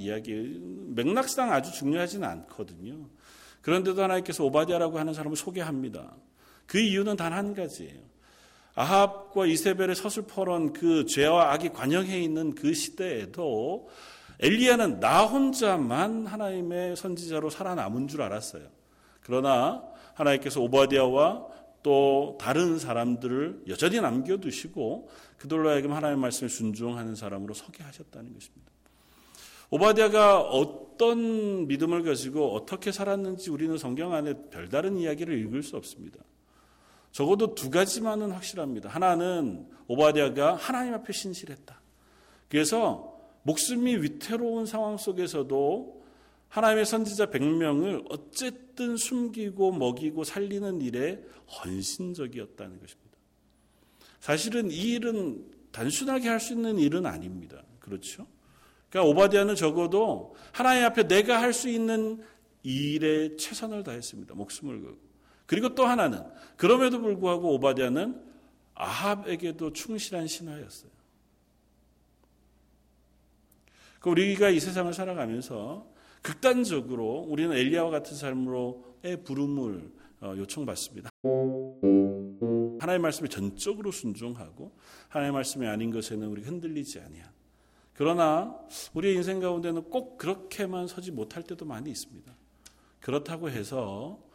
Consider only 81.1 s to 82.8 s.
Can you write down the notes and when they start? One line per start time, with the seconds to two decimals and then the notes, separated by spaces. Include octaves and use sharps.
81.24 C3
81.83 G2
82.41 A#2